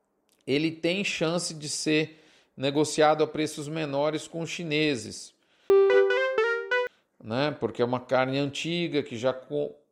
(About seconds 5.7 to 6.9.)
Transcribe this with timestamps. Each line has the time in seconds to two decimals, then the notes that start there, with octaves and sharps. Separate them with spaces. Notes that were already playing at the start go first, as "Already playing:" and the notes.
Already playing: G4
5.90 B4
6.10 B4
6.17 C5
6.38 A4
6.44 A#4
6.71 B4